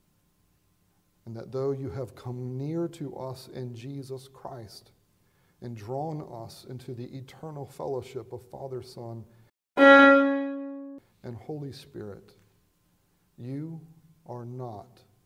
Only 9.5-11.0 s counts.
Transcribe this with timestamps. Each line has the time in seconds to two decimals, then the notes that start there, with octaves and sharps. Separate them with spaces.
9.78 C#4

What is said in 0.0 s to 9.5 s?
and that though you have come near to us in Jesus Christ and drawn us into the eternal fellowship of Father, Son,